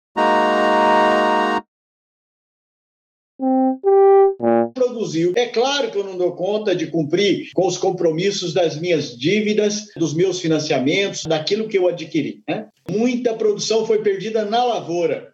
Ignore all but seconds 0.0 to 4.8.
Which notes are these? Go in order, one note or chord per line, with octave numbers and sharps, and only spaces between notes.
G#3 A#3 D#4 F#4 A#5
C4
G4
A#2